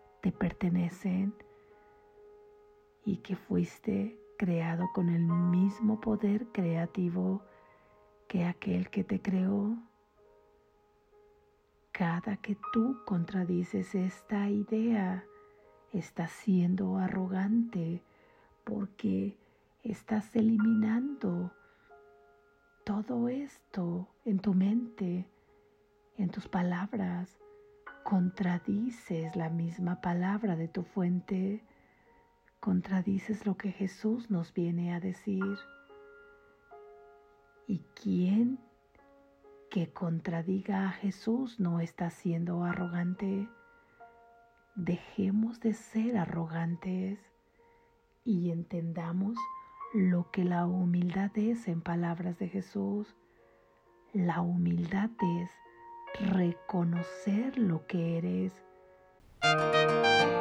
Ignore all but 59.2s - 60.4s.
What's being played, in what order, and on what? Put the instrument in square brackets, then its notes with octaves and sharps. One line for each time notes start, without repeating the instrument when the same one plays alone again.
[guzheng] D#3 [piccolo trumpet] F5
[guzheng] A#3 F4
[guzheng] D#3 [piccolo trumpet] D#5
[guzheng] A#3 F4
[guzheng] G#2 [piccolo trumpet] G5
[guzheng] F3 A#3 D4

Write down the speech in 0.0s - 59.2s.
te pertenecen y que fuiste creado con el mismo poder creativo que aquel que te creó cada que tú contradices esta idea, estás siendo arrogante porque estás eliminando todo esto en tu mente, en tus palabras. Contradices la misma palabra de tu fuente, contradices lo que Jesús nos viene a decir. ¿Y quién que contradiga a Jesús no está siendo arrogante. Dejemos de ser arrogantes y entendamos lo que la humildad es en palabras de Jesús. La humildad es reconocer lo que eres.